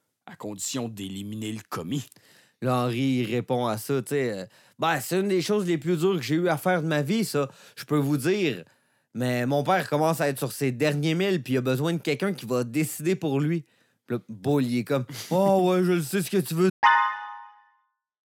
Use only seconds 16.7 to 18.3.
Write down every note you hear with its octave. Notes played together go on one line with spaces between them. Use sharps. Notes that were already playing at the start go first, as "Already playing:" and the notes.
G#5 A#5 C6 D#6 F#6 A6